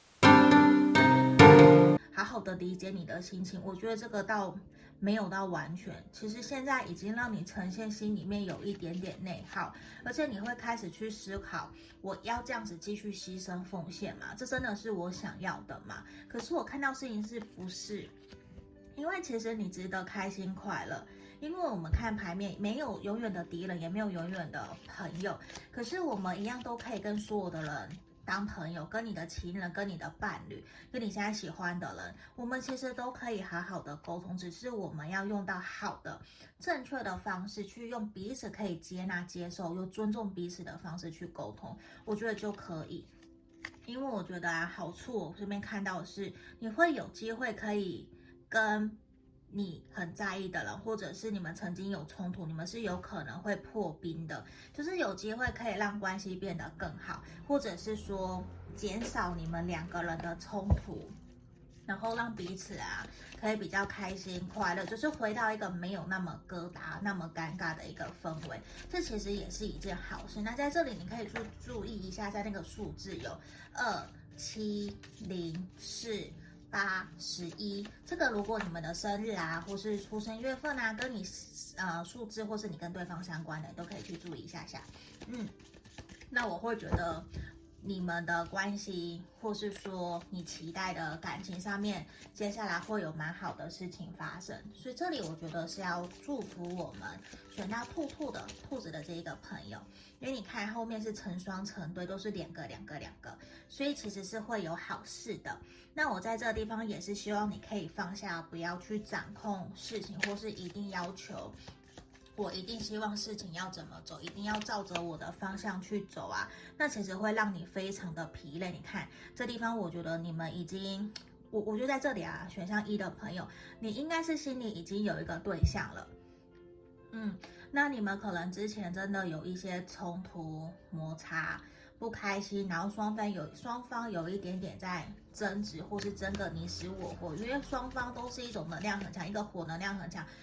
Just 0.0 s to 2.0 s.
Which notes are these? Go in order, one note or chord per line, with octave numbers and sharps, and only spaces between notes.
G3 C4 D4
D4
C3 D#4
B2 D3 F3 G3 D4 A#4
F3